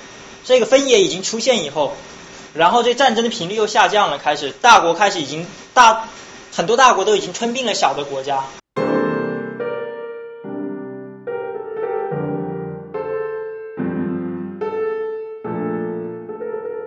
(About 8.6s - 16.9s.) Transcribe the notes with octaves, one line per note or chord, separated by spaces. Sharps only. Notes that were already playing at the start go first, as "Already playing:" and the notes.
C3 E3 G3 A#3 D4 A4 C5
A#4 D5
C3 G3 D4
G4 A#4
A4
A4
G4 A#4
F2 D3 G3 D4 G4 A#4
A4 C5
G2 F3 C4
A4
A#2 F3 A3 D4 A4
A4
A#4
A4
A#4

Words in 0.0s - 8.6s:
这个分野已经出现以后，然后这战争的频率又下降了，开始大国开始已经大很多大国都已经吞并了小的国家，